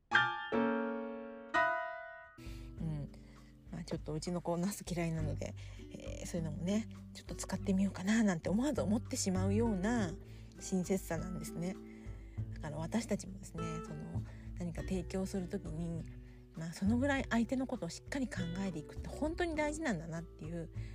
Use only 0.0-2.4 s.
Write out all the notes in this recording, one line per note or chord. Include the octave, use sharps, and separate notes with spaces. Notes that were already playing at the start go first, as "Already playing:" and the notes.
G#5 A5 D6 F6 G6 A6
A#3 C#4 A4
E5 F5 B5 D#6 F#6 A#6